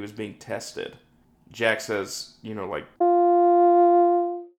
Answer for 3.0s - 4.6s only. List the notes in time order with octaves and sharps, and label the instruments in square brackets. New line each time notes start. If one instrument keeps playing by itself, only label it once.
[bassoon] F4